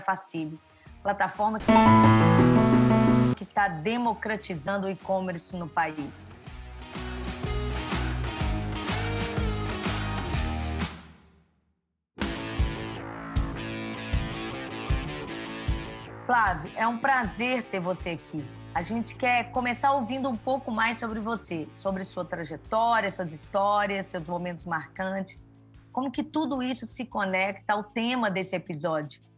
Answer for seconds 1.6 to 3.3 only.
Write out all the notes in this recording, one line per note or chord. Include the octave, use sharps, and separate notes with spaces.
A3
A5
A2 B5
A2
E3
B2
A3
B2
A3
B2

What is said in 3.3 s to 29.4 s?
que está democratizando o e-commerce no país. Flávio, é um prazer ter você aqui. A gente quer começar ouvindo um pouco mais sobre você, sobre sua trajetória, suas histórias, seus momentos marcantes. Como que tudo isso se conecta ao tema desse episódio,